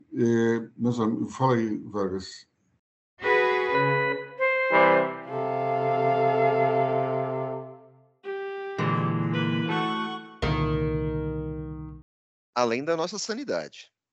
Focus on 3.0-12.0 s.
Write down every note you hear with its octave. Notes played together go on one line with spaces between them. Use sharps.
F#4 G#4 B4
C#3 B4
C5
C3 E3 G3
C3 A4 F5
G4
A#2 D3 E3 G#3
A#3 B4
A3 F#4 A4 F#5 C#6
C2 A#2 D3 D#3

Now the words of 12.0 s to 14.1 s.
Além da nossa sanidade.